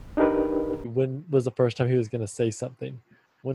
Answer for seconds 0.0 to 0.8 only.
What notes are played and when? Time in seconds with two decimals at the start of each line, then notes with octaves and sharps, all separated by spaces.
0.17 D4 D#4 G4 A#4 B4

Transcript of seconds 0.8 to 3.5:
when was the first time he was going to say something. When